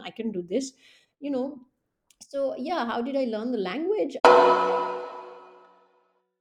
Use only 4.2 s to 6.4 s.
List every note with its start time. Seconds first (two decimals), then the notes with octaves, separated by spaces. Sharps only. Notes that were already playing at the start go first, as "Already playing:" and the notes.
4.25 F#3 B4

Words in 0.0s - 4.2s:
I can do this. You know so yeah how did i learn the language?